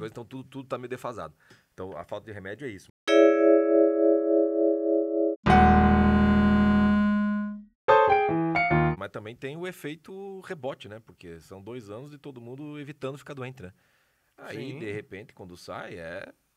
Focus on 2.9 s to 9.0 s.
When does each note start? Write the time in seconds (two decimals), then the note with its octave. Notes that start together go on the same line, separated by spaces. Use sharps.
3.08 E4 G#4 C#5 D5 E5
5.46 D#1 G#3 F#5
7.88 A4 C5 C#5 A5 D#6 G6
8.08 G#4 G5 D7
8.29 E3
8.55 F5 C#7
8.70 D#2 F4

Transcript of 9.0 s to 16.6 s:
Mas também tem o efeito rebote, né? Porque são dois anos de todo mundo evitando ficar doente, né? Aí, Sim. de repente, quando sai, é,